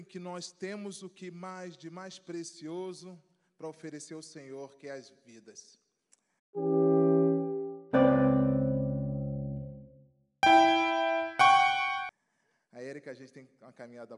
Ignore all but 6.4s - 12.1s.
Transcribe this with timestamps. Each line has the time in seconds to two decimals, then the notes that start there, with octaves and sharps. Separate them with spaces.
6.56 E3 C#4 G4
7.93 C#2 C4 B4 D5
10.43 E4 G5
11.39 F#5 G5 C#6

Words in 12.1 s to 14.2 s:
A Érica, a gente tem uma caminhada